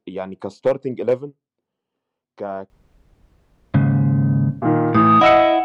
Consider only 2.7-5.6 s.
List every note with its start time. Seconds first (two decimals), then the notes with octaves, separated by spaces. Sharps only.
3.74 D#2 G#2 C#3
4.62 A#2 D#3
4.95 A2 E3 D#6
5.21 E4 D#5 F#5 E6 C#7